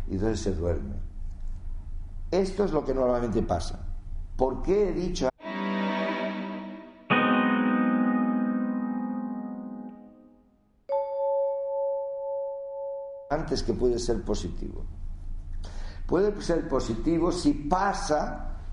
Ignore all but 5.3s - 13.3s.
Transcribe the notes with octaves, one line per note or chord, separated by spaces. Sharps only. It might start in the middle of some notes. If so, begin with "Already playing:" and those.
G3 B3 C#4 D#4 E4
F#3 G#3 B3 C4 D#4
C#5 A5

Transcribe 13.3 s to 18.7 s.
antes que puede ser positivo? Puede ser positivo si pasa,